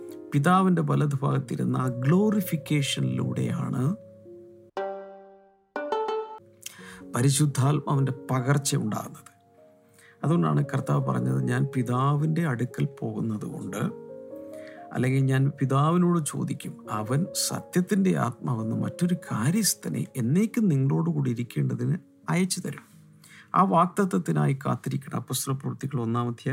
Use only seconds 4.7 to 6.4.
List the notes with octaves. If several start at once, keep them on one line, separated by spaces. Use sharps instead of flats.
G3
D4
A4
A4